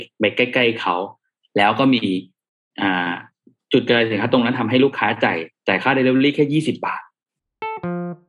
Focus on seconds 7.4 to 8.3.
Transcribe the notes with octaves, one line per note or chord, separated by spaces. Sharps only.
A4
F3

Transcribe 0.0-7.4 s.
ไปใกล้ ๆเขาแล้วก็มีอ่าจุดกระจายสินค้าตรงนั้นทำให้ลูกค้าจ่ายจ่ายค่าเดลิเวอรี่แค่ยี่สิบาท